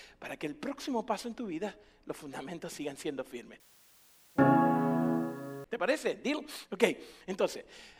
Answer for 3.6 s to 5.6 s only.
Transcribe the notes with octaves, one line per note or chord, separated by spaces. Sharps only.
C#3 E3 B3 C#4 E4 C#5